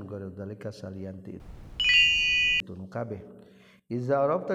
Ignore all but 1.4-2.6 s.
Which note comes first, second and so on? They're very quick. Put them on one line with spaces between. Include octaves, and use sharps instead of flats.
F#7 D#7 B6 F7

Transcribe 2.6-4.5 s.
itu nu kabeh. Iza arabta